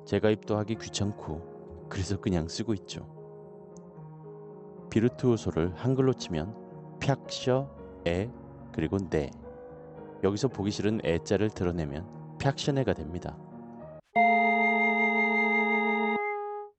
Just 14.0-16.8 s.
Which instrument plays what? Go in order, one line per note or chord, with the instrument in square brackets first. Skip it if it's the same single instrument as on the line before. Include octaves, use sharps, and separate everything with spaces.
[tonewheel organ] A3 A#5 [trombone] G#4 [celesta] F5 [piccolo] C7